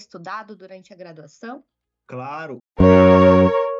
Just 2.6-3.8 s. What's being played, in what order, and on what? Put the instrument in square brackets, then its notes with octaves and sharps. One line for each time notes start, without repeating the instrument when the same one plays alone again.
[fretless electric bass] F#2 [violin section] A#4 C#5